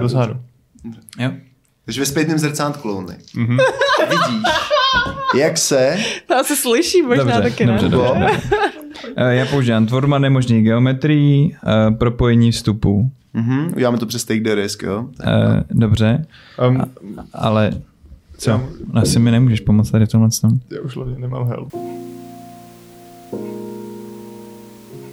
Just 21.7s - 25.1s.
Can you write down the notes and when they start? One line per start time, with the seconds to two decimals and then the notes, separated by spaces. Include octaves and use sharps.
21.73 A#2 F3 C4 F4
23.32 A#2 G#3 D#4 A#4
24.90 C3 G3 C4 F4 G#4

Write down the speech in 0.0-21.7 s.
Dozadu. Jo. Takže ve zpětném zrcátku Lonely. Mm-hmm. Vidíš, jak se to se slyší možná Dobře, taky, ne? dobře, dobře. Eh, Já používám tvorba nemožných geometrii, eh, propojení vstupů. Mhm, uděláme to přes Take the Risk, jo? Eh, Dobře, Um, ale co? Asi mi nemůžeš pomoct tady v tomhle tom. já už hlavně nemám help.